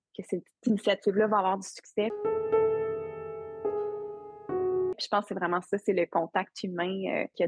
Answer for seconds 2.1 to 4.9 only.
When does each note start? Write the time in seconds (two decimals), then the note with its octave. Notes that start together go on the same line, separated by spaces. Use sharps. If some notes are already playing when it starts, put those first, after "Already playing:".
Already playing: G#4
2.25 A4
2.52 A4
3.65 G#4
4.49 F#4